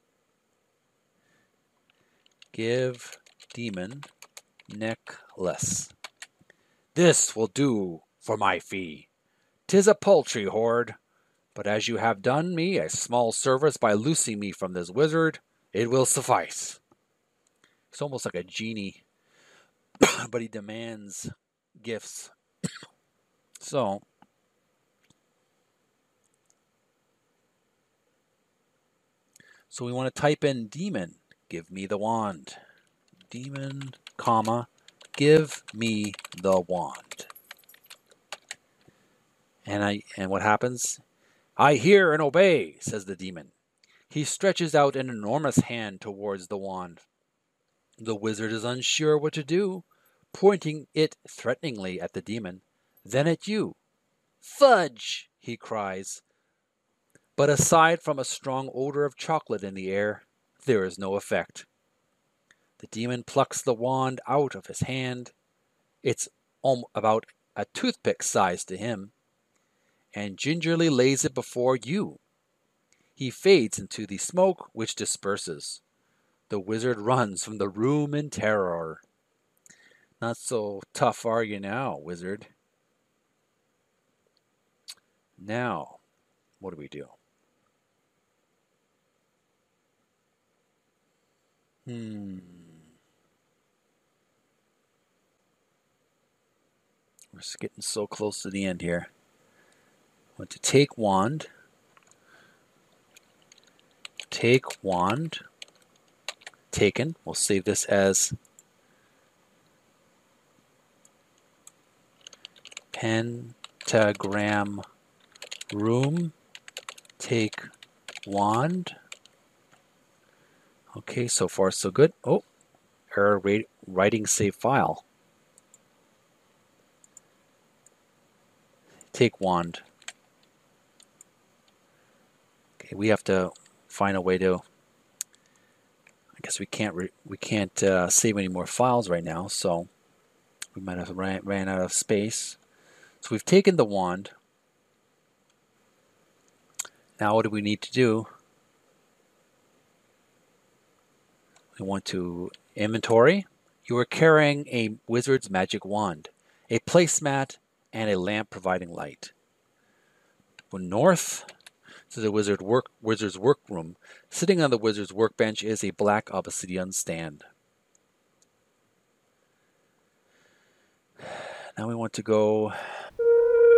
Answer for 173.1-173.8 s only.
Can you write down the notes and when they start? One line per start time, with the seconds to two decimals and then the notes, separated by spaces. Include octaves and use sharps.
173.19 A#4
173.37 B4
173.54 A#4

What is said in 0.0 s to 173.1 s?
Give demon necklace. This will do for my fee. Tis a paltry hoard, but as you have done me a small service by loosing me from this wizard, it will suffice. It's almost like a genie, but he demands gifts. so, so we want to type in demon. Give me the wand. Demon, comma, give me the wand. And I and what happens? I hear and obey, says the demon. He stretches out an enormous hand towards the wand. The wizard is unsure what to do, pointing it threateningly at the demon, then at you. Fudge! he cries. But aside from a strong odor of chocolate in the air, there is no effect. The demon plucks the wand out of his hand. It's about a toothpick size to him, and gingerly lays it before you. He fades into the smoke, which disperses. The wizard runs from the room in terror. Not so tough are you now, wizard? Now, what do we do? Hmm. We're getting so close to the end here. Want to take wand. Take wand. Taken. We'll save this as pentagram room. Take wand. Okay, so far so good. Oh, error writing save file. Take wand. Okay, we have to find a way to. I guess we can't we can't uh, save any more files right now, so we might have ran, ran out of space. So we've taken the wand. Now what do we need to do? We want to inventory. You are carrying a wizard's magic wand, a placemat, and a lamp providing light. Go north to the wizard work, wizard's workroom. Sitting on the wizard's workbench is a black obsidian stand. Now we want to go.